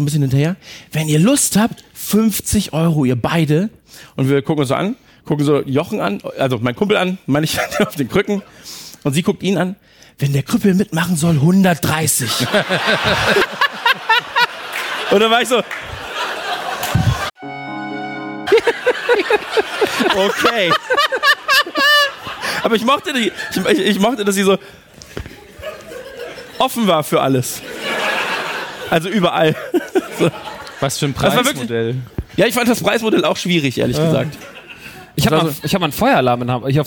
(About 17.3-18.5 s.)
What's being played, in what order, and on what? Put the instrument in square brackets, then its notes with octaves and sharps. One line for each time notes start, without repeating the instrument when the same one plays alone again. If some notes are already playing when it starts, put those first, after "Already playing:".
[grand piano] C#3 [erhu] F#5
[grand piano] G#3 D#4
C#3
G#3 D#4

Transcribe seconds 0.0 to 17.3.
bisschen hinterher. Wenn ihr Lust habt, 50 Euro, ihr beide. Und wir gucken uns so an, gucken so Jochen an, also mein Kumpel an, meine ich auf den Krücken. Und sie guckt ihn an. Wenn der Krüppel mitmachen soll, 130. Und dann war ich so.